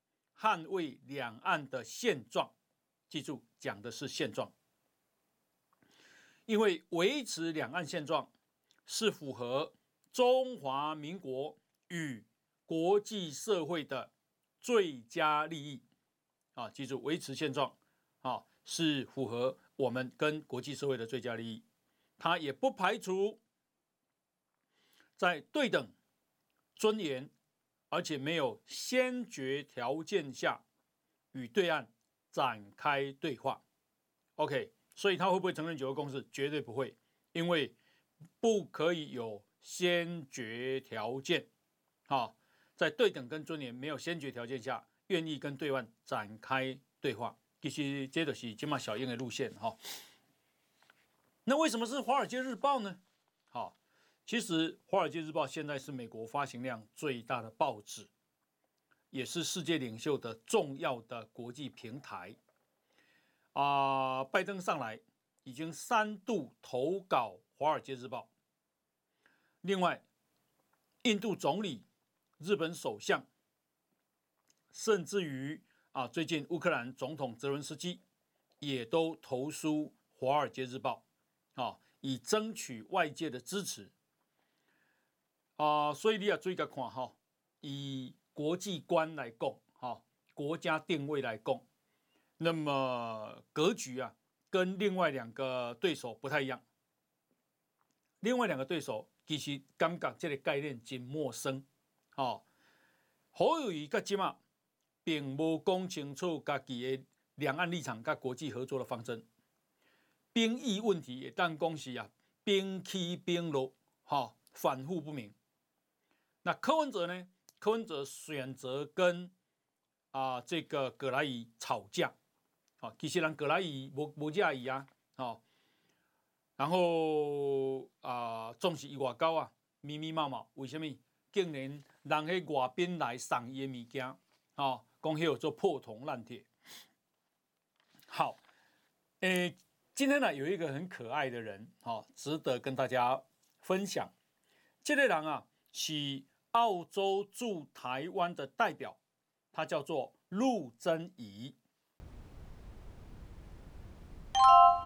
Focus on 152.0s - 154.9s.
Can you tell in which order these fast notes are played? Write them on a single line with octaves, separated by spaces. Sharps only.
G5 C6 E6 F5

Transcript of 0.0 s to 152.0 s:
捍卫两岸的现状。记住，讲的是现状，因为维持两岸现状是符合中华民国与国际社会的最佳利益。啊，记住，维持现状啊，是符合我们跟国际社会的最佳利益。他也不排除在对等、尊严，而且没有先决条件下与对岸展开对话。OK，所以他会不会承认九二共识？绝对不会，因为不可以有先决条件。好，在对等跟尊严没有先决条件下，愿意跟对岸展开对话。其实这就是金马小英的路线哈。那为什么是《华尔街日报》呢？其实《华尔街日报》现在是美国发行量最大的报纸，也是世界领袖的重要的国际平台。啊、拜登上来已经三度投稿《华尔街日报》。另外，印度总理、日本首相，甚至于啊，最近乌克兰总统泽伦斯基也都投书《华尔街日报》。啊，以争取外界的支持啊，所以你要注意个看哈，以国际观来讲，哈，国家定位来讲，那么格局啊，跟另外两个对手不太一样。另外两个对手其实感觉这个概念真陌生，哈。侯友宜跟金马并无讲清楚家己的两岸立场跟国际合作的方针，兵役问题也当讲是啊，兵起兵落，哈，反复不明。那柯文哲呢？柯文哲选择跟啊、呃、这个葛莱仪吵架，啊，其实人葛莱仪无无介意啊，哦，然后啊，总是伊外交啊，密密麻麻，为什么？竟然人喺外宾来送伊的物件，啊，讲迄个做破铜烂铁。好，诶，今天呢有一个很可爱的人，哈，值得跟大家分享。这个人啊是。澳洲驻台湾的代表，他叫做陆贞怡。